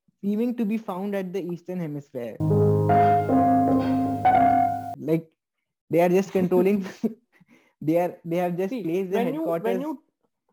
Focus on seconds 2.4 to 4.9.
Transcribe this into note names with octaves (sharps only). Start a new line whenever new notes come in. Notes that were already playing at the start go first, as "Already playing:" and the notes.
Already playing: G#2 D#3
G#3
G#3 F5
C4
C4
C4
F#5
F5